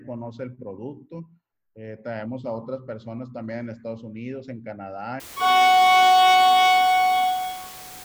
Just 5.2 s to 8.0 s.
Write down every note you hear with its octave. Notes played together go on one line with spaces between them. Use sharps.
F#5 C#6